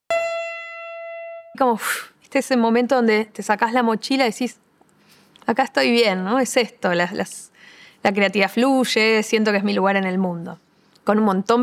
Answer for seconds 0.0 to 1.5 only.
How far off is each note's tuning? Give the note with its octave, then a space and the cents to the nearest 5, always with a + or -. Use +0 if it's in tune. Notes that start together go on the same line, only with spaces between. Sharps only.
E5 +25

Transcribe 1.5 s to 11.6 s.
como, este es el momento donde te sacás la mochila y decís, acá estoy bien, ¿no? Es esto, la creatividad fluye, siento que es mi lugar en el mundo. Con un montón